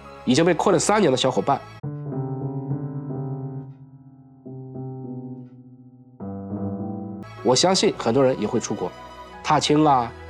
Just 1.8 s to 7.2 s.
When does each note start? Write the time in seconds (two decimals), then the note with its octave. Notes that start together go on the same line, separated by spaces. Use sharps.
1.83 D3
2.06 C#3
2.12 C3
2.41 C#3
2.70 D3
3.10 C3
3.14 C#3
4.46 C3
4.75 C3
5.04 B2
6.20 G2
6.50 G#2
6.56 G2
6.64 G#2
6.79 A2